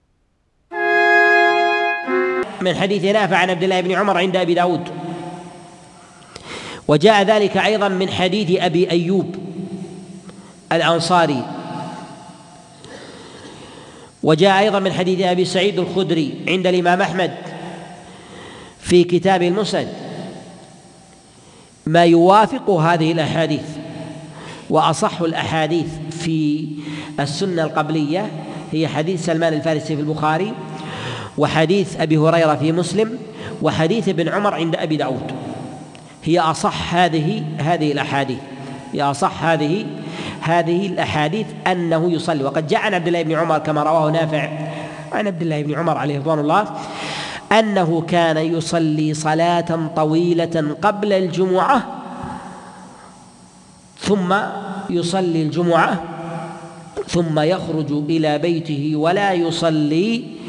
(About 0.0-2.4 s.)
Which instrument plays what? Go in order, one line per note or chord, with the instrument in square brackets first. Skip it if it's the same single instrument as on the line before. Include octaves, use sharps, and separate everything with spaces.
[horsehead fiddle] F4 G#4 [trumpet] G#5
[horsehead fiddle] C4 F#4